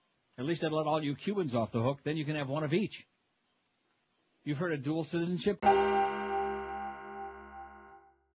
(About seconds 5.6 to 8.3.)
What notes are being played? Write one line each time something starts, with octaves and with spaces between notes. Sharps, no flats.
C#2 G4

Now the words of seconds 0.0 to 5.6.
At least I'd let all you Cubans off the hook. Then you can have one of each. You've heard of dual citizenship?